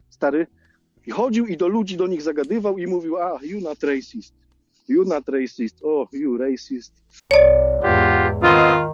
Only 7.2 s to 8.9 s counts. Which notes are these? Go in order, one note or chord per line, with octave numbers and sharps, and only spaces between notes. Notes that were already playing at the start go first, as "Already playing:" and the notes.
C2 C#5 D5
E2 G#2 F4 G4 F#5
D#3 B3 C4 F4 D#5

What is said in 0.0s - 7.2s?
stary. I chodził i do ludzi do nich zagadywał i mówił, a, you not racist. You not racist. O, you racist.